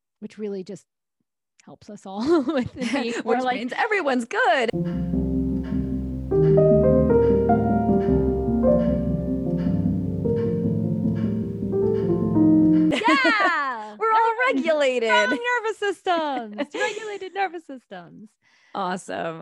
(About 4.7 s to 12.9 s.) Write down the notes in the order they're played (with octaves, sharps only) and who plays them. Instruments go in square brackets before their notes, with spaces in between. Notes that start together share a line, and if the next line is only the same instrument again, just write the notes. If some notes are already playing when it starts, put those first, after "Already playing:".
[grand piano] F3 F4
C2
C2
C3
G3
C2
C2
C3
D#3 G4
G3
D#5
D2
C5
C3
A2 A#4
G3
A2 F5
G3
G3
C2
C2
A#2
C5
F3 D5
C2
C2
C3
F3
G2
G2
D3
A2 A#4
F3
A2
F3
A2
G3
A2
G3
G4
A2 A4
F3
F4
A2
D#4
F3
F3